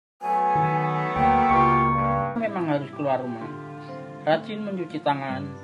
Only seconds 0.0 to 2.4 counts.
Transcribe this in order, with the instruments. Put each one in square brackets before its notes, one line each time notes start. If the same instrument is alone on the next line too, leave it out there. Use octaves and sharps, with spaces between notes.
[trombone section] F#3 A3 B3 [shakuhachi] G#5
[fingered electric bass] D#3
[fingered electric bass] D2 [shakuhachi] A#3 [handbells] G5
[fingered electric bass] C#2 [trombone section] B2 F4 G4 [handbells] C#6 C#7
[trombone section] G2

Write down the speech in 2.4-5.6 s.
memang harus keluar rumah, rajin mencuci tangan